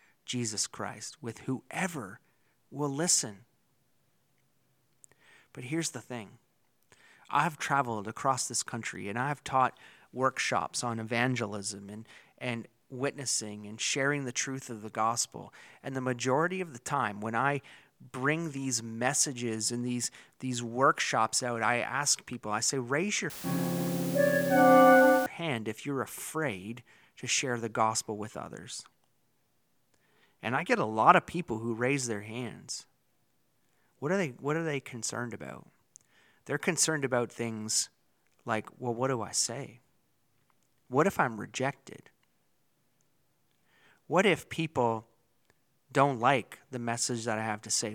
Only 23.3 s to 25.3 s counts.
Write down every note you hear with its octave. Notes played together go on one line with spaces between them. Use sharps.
F2 C#3
C#5 D5
C4 D4 F#5